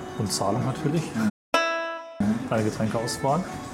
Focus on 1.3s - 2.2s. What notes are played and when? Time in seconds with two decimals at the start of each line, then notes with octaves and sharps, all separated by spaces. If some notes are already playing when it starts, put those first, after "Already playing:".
1.54 E4